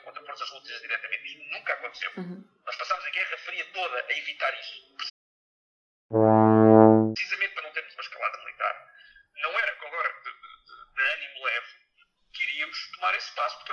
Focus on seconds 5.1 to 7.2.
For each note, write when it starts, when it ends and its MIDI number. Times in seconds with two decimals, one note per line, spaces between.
6.13 7.12 45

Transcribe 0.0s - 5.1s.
contra forças russas diretamente, isto nunca aconteceu. Uhum. Nós passámos a Guerra Fria toda a evitar isto,